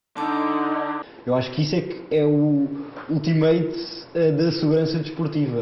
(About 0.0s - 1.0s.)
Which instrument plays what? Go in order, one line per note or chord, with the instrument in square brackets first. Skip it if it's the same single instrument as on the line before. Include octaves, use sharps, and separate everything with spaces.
[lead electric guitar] D3 [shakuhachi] D#4 [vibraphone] A5 D6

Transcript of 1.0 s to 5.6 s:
Eu acho que isso é que é o ultimate eh, da segurança desportiva.